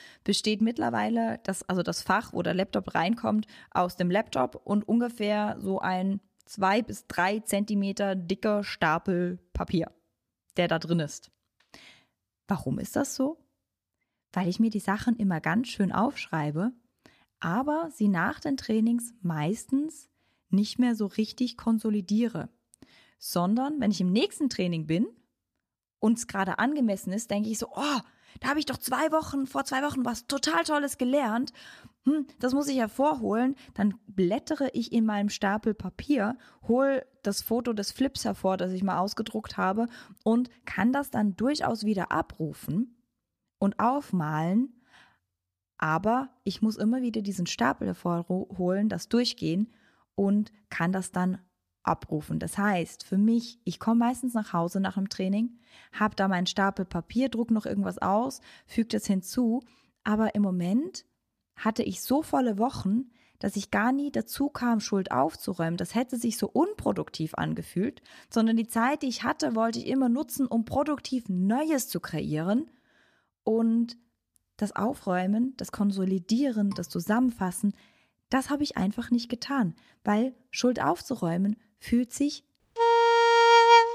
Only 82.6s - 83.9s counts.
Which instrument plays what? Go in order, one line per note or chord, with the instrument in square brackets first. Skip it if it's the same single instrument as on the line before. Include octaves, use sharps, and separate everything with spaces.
[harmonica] A#4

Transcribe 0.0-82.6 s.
besteht mittlerweile, das, also das Fach, wo der Laptop reinkommt, aus dem Laptop und ungefähr so ein zwei bis drei Zentimeter dicker Stapel Papier, der da drin ist. Warum ist das so? Weil ich mir die Sachen immer ganz schön aufschreibe, aber sie nach den Trainings meistens nicht mehr so richtig konsolidiere, sondern wenn ich im nächsten Training bin, uns gerade angemessen ist, denke ich so, oh, da habe ich doch zwei Wochen, vor zwei Wochen was total Tolles gelernt. Hm, das muss ich hervorholen. Dann blättere ich in meinem Stapel Papier, hol das Foto des Flips hervor, das ich mal ausgedruckt habe und kann das dann durchaus wieder abrufen und aufmalen. Aber ich muss immer wieder diesen Stapel hervorholen, das durchgehen und kann das dann abrufen. Das heißt, für mich, ich komme meistens nach Hause nach dem Training, habe da meinen Stapel Papier, druck noch irgendwas aus, füge das hinzu, aber im Moment hatte ich so volle Wochen, dass ich gar nie dazu kam, Schuld aufzuräumen. Das hätte sich so unproduktiv angefühlt, sondern die Zeit, die ich hatte, wollte ich immer nutzen, um produktiv Neues zu kreieren. Und das Aufräumen, das Konsolidieren, das Zusammenfassen, das habe ich einfach nicht getan, weil Schuld aufzuräumen fühlt sich